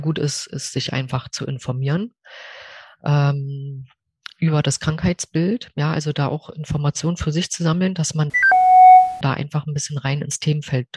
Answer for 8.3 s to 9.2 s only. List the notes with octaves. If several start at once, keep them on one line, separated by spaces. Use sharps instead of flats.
B6
G6
F#5